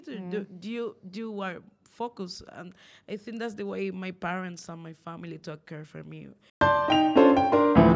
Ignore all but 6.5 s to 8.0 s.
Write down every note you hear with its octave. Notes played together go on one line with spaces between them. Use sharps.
D5 A5 C6 G6
D#4 G5 F7
C#4 D4 F4 A4 C5 C#5
G5
D4 A#4 C6
D2 A2 E3 F3